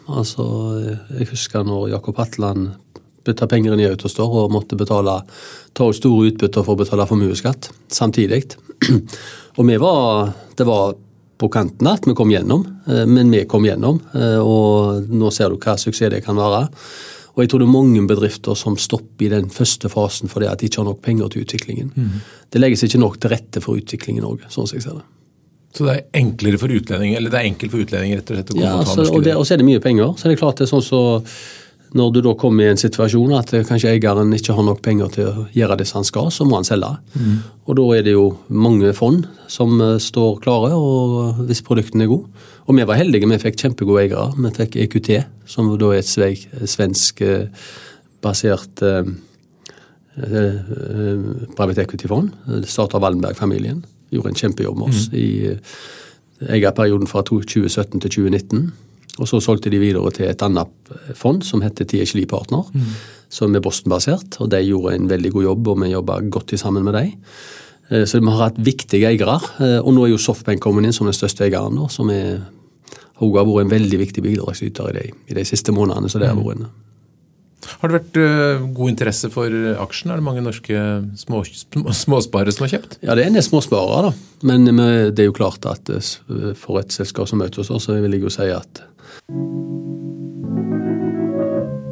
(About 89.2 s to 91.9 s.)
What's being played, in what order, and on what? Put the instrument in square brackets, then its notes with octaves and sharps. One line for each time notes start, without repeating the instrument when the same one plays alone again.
[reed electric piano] C#3 F#3 C#4 E4
A2 E3 A3 C4
F#4
D#4
F#4
E4
F#4
E4
C#5
D#5
C#5
E2 C#3 G#3 C5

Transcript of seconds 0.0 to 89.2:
Altså, Jeg husker når Jakob Hatland putta penger inn i Autostore og måtte betale, ta ut store utbytter for å betale formuesskatt samtidig. Og vi var, det var på kanten at vi kom gjennom, eh, men vi kom gjennom. Og nå ser du hva suksess det kan være. Og jeg tror det er mange bedrifter som stopper i den første fasen fordi at de ikke har nok penger til utviklingen. Mm. Det legges ikke nok til rette for utvikling i Norge, sånn som jeg ser det. Så det er enklere for utlendinger, eller det er enkelt for utlendinger rett og slett å komme ja, og ta altså, norske og, og så er det mye penger. Så det er klart det er sånn så når du da kommer i en situasjon at kanskje eieren ikke har nok penger til å gjøre det som han skal, så må han selge. Mm. Og da er det jo mange fond som eh, står klare, og hvis produktene er gode. Og vi var heldige, vi fikk kjempegode eiere. Vi fikk EQT, som da er et svensk eh, basert eh, private equity-fond. Det starta Wallenberg-familien. Gjorde en kjempejobb med oss mm. i eierperioden fra 2017 til 2019. Og så solgte de videre til et annet fond som heter THL Partner, mm. som er Boston-basert. og De gjorde en veldig god jobb, og vi jobba godt sammen med dem. Eh, så vi har hatt viktige eiere. Eh, og nå er jo Softbank kommet inn som den største eieren, som er, har vært en veldig viktig bidragsyter i de, i de siste månedene. så det har mm. vært. Har det vært uh, god interesse for aksjen? Er det mange norske små, småsparere som har kjøpt? Ja, det er en del småsparere, da. Men det er jo klart at for et selskap som møter oss, så vil jeg jo si at